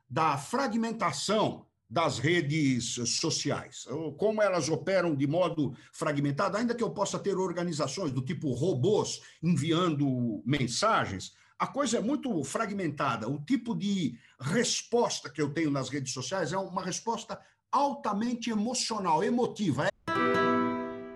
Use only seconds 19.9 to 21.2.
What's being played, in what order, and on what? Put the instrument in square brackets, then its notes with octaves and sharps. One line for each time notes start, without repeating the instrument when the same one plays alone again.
[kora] E4
[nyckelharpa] B3 [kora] G4
[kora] E4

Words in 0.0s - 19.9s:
da fragmentação das redes sociais, como elas operam de modo fragmentado, ainda que eu possa ter organizações do tipo robôs enviando mensagens, a coisa é muito fragmentada. O tipo de resposta que eu tenho nas redes sociais é uma resposta altamente emocional, emotiva.